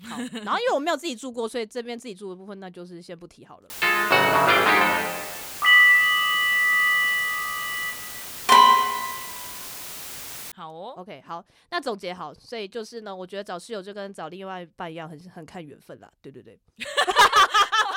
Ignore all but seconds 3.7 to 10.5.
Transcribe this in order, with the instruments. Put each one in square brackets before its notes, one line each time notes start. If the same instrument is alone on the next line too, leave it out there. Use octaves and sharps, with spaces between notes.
[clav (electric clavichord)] G#3 F4 A4
A1 F#2 C#3 F#3 F#4 F#5
G2 C#3 F#3
A1 E3 G3 F4 G#4 G5
G#2 G#3 D4 D#4 G4
F2 A4
[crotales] D6 D#6 B6 F#7
[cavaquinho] B5 C6